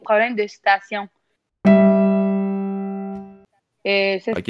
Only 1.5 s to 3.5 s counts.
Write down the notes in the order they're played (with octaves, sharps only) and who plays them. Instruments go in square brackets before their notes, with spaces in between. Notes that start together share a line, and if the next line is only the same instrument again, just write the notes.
[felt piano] G3 E5